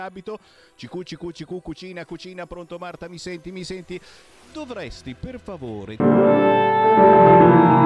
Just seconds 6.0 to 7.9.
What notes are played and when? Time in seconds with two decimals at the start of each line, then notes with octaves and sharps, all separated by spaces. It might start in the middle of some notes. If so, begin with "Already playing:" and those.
Already playing: A#2 D3 G3 A#3 C4
6.12 G3
6.27 A4
6.83 A3
6.97 G3
7.12 F3
7.26 F3
7.40 E3 A#3
7.68 E3